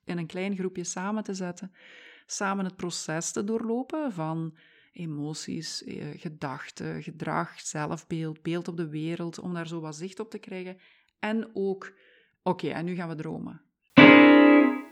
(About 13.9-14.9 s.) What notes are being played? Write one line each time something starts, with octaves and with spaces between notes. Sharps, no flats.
C4 D4 E4 F#4 G#4 A#4